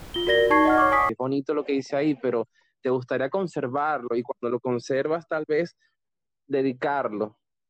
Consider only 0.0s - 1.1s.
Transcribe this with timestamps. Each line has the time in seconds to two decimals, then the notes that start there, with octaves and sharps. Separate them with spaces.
0.14 F4 G7
0.27 F#4 A#4 D5 A#6 G7
0.50 D#4 D5 A5 C#6 G#6 C7
0.65 D#5 F#5 F6
0.78 C#5 C#6 D6
0.92 G#5 C#6 D#6 B6